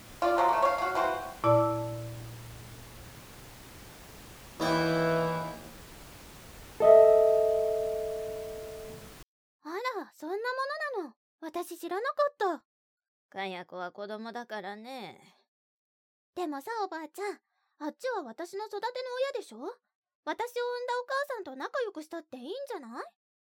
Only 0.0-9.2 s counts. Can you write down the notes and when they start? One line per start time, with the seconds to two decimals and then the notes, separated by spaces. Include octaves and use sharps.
0.22 F4 D5
0.37 F3 F#3 G#3
0.49 A3 A#3
0.62 C#5 F5
0.78 F#4 F5
0.95 E3 C4 F#4 C5
1.44 A#2 E4 D5 A5 E6
4.60 D#2 E3 E4 G5
6.80 A4 D#5 E5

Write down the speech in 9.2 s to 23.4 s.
あら、そんなものなの。私知らなかった。かや子は子供だからね。でもさ、おばあちゃん、あっちは私の育ての親でしょ？私を産んだお母さんと仲良くしたっていいんじゃない？